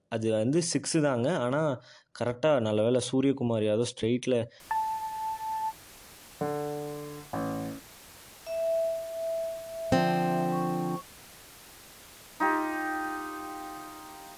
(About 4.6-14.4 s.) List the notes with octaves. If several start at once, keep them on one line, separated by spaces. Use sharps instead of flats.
A5
D3
A1
E5
D3 F3 C4
C#6
D#4 F4 G4